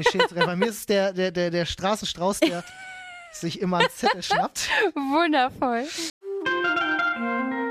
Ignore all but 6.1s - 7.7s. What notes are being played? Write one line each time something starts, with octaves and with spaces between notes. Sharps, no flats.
G4
D#4
F4 C5
F5
D#4
F4 F5
D#4 G5
F5
A#3 C5
C4
A#4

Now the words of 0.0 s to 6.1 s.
Schädel. Bei mir ist es der, der, der, der Straßenstrauß, der sich immer einen Zettel schnappt. Wundervoll.